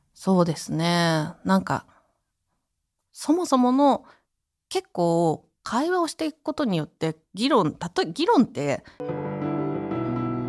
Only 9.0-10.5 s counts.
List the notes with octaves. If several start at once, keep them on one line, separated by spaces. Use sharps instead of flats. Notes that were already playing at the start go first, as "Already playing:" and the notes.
Already playing: D3 B4
G1
A4
G2
D3 E4
G3
G1
B1 E4
B2
E4